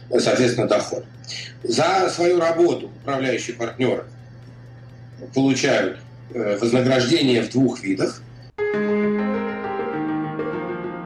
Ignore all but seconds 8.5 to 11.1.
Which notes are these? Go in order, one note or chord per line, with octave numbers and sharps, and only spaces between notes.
G#4
G#3
G#4
G#3
C4
A#4
A#4
G4
A#3
D#3
D#3
D#3
A#3
F3
F3
F3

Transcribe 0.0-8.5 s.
соответственно, дохода. За свою работу управляющие партнеры получают э, вознаграждение в двух видах.